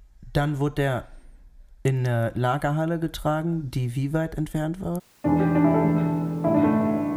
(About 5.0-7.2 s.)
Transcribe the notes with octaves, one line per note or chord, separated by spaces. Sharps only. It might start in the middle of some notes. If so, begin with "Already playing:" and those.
E1 E2 E3 D4
G4
D4
E4
A4
E1 E2 D3
A1 G2 D3 E4
D4
A3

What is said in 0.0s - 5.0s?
Dann wurde der in eine Lagerhalle getragen, die wie weit entfernt war?